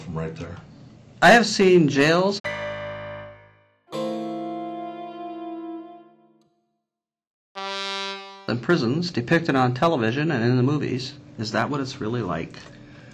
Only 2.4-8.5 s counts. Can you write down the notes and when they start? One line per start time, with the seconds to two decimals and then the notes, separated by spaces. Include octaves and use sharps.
2.44 G#1 D5 B6
3.93 D#3 A3 E4 F4 C5
7.57 G3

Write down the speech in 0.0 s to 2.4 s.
from right there. I have seen jails